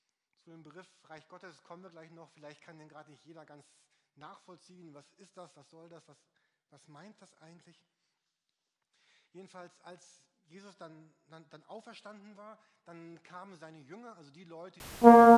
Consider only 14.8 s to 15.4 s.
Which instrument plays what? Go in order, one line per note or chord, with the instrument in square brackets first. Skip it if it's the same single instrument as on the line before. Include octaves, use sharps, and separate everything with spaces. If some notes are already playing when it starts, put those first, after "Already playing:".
[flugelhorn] A#3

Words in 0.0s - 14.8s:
Zu dem Begriff Reich Gottes kommen wir gleich noch. Vielleicht kann den gerade nicht jeder ganz nachvollziehen. Was ist das? Was soll das? Was, was meint das eigentlich? Jedenfalls, als Jesus dann, dann, dann auferstanden war, dann kamen seine Jünger, also die Leute,